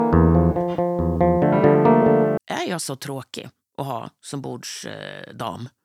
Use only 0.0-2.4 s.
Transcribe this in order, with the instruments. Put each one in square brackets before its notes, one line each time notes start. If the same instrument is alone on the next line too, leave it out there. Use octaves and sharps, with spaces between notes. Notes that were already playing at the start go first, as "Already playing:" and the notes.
Already playing: [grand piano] D3 E3 [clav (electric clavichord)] A#3
[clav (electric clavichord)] E2
F3
F3
F3
E2
F3
[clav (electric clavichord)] D3 [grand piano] A3
[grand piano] G3
[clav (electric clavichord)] D3 [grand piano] F3
[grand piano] G3
[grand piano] A3 [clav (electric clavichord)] A#3
[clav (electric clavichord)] D3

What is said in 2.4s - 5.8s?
Är jag så tråkig att ha som bordsdam?